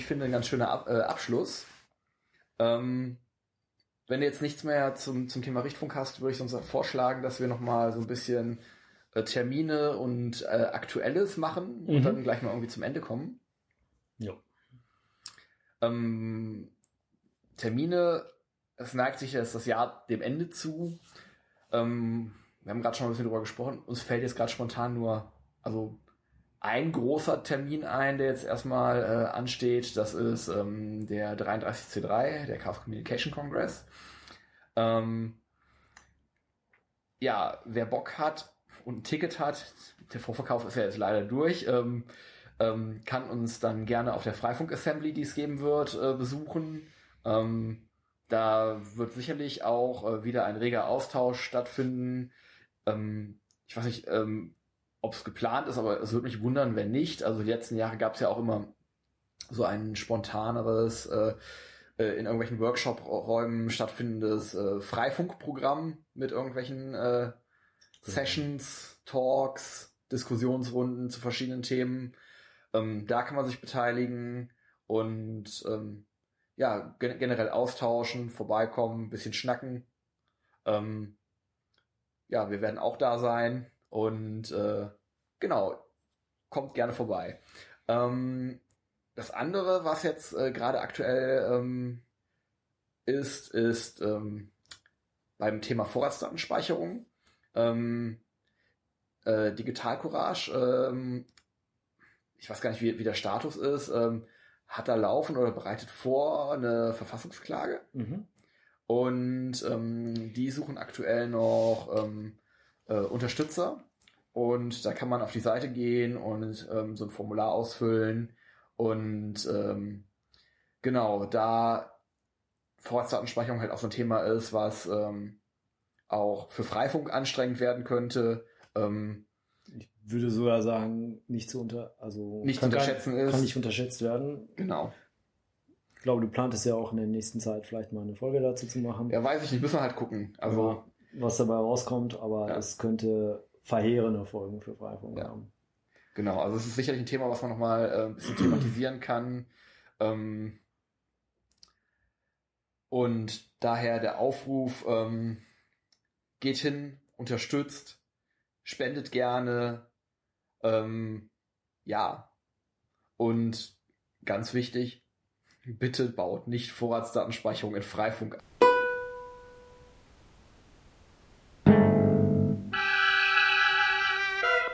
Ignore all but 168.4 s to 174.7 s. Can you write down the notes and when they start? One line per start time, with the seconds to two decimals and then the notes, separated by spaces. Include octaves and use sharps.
168.62 B4
171.66 G1 G#2 G#3 A3
172.73 G4 G#5 E6 F#6
174.43 B4 E5 F5